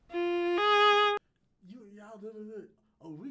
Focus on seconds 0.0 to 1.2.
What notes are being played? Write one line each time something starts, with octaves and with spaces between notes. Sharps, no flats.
F4
G#4